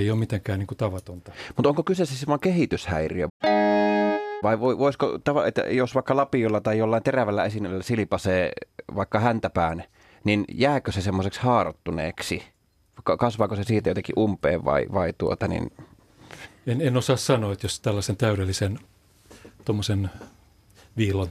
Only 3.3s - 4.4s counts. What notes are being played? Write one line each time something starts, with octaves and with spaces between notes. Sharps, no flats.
G#3 D#4 G#4 D#5 F#5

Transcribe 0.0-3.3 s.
ei ole mitenkään niin kuin tavatonta. Mutta onko kyseessä siis vain kehityshäiriö